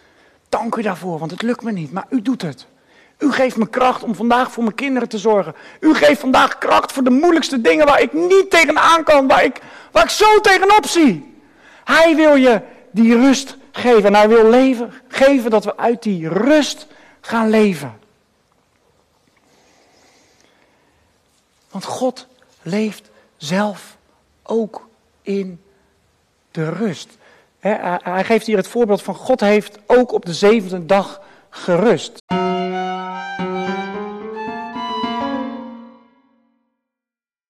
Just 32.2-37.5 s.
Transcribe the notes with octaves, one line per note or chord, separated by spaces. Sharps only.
F#3 F5
F#5
G5
F#3
G5
G3
G#3
A3
A5
A#3
A#3 B5
A3
A#3
C#4
C4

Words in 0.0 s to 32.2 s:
Dank u daarvoor, want het lukt me niet, maar u doet het. U geeft me kracht om vandaag voor mijn kinderen te zorgen. U geeft vandaag kracht voor de moeilijkste dingen waar ik niet tegenaan kan, waar ik, waar ik zo tegenop zie. Hij wil je die rust geven en hij wil leven, geven dat we uit die rust gaan leven. Want God leeft zelf ook in de rust. Hij geeft hier het voorbeeld van God heeft ook op de zevende dag gerust.